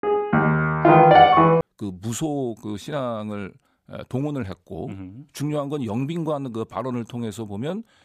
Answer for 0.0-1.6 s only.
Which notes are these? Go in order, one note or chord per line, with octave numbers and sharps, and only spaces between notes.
G#4
D#2
D#3 E3 F4
D5 F#5
E3 C#6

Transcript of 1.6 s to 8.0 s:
그 무속 그 신앙을 에, 동원을 했고 음흠. 중요한 건 영빈관 그 발언을 통해서 보면